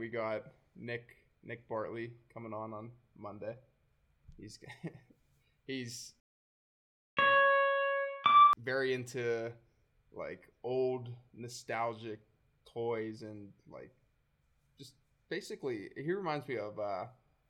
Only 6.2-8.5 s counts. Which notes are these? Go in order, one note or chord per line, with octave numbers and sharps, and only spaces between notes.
C#5
D6